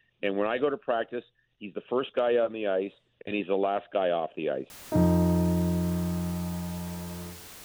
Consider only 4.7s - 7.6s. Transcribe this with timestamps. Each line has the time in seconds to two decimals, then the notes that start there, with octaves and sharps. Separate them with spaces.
4.92 F2 D#4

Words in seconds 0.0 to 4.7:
And when I go to practice, he's the first guy on the ice and he's the last guy off the ice.